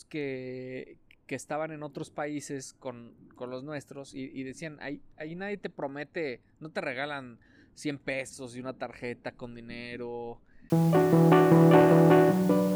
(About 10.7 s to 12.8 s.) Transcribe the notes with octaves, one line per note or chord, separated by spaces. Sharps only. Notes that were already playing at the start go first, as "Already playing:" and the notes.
E3
D4 F#4 D5
E3
D4 F#4 D5
E3
D4 F#4 D5
E3
D4 F#4 D5
F#3
D4 B4 D5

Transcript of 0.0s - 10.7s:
que, que estaban en otros países con, con los nuestros y, decían, ahí, ahí nadie te promete, no te regalan 100 pesos y una tarjeta con dinero,